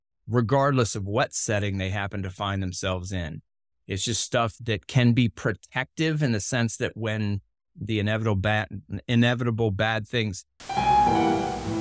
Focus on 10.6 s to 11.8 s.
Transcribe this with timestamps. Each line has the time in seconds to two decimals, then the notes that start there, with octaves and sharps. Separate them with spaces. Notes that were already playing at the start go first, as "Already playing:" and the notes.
10.69 G5
10.77 B1 G#5
11.06 A2 E3 G3 A#3 G5
11.15 F#5
11.24 G5
11.35 B1
11.65 A2 E3